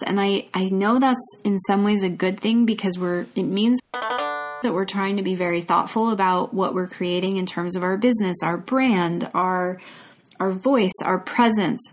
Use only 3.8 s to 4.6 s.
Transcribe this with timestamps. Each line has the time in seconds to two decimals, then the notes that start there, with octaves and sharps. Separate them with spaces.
3.94 B3
4.02 A3
4.10 B3
4.18 D3 D4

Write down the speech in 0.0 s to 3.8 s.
And i i know that's in some ways a good thing because we're it means